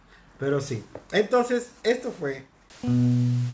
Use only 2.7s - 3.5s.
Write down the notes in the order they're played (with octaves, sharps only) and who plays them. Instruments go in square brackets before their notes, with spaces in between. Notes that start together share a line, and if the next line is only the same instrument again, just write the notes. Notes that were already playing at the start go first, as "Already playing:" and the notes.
[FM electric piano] B2 B3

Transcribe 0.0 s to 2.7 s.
pero sí. Entonces, esto fue